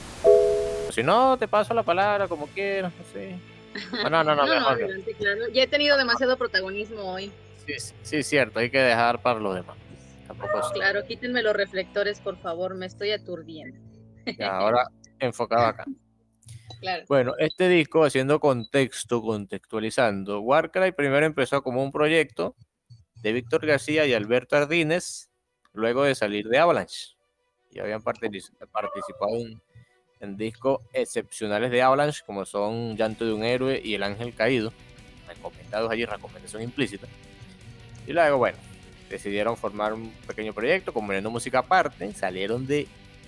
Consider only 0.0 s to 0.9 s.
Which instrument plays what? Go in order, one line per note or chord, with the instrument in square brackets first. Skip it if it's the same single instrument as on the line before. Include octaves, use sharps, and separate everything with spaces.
[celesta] G#4 B4 E5